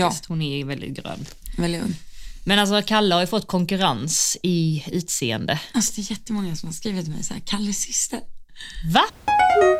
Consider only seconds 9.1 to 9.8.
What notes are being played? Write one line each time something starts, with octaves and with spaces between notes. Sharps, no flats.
G#5
F#5
F5
G#4
F#4 D#5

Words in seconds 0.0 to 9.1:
Ja. Hon är ju väldigt grön. väldigt ung. Men alltså, Kalle har ju fått konkurrens i utseende. Alltså det är jättemånga som har skrivit till mig så här, Kalles syster. Va?